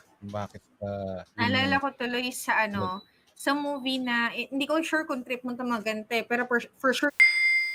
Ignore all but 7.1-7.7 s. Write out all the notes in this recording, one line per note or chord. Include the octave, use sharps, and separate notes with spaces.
C7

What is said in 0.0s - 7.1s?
Kung bakit uh, yun Naalala ko tuloy sa ano, sa movie na, eh, hindi ko sure kung trip mo magante, pero for, for sure